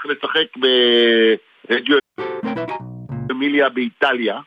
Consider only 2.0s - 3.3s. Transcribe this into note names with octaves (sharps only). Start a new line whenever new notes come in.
F#4 G4 A4 C5
A3 C4 A#4 C#5 G5
B1 E4 B4 E5
E4 F#4 G4 D#5 G#5 A#5
B1
C#2 A#2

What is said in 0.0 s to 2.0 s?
לשחק ברג'יו